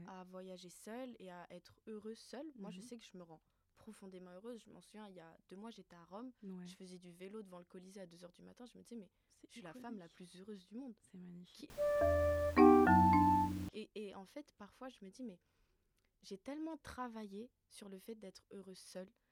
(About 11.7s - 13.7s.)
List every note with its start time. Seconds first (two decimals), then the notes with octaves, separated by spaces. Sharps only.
11.78 D5
12.01 E2
12.57 B3 D#4 G4 F#5
12.87 F#2 F#3 A5
13.13 D4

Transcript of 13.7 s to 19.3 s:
Qui- et, et en fait, parfois, je me dis, mais j'ai tellement travaillé sur le fait d'être heureuse seule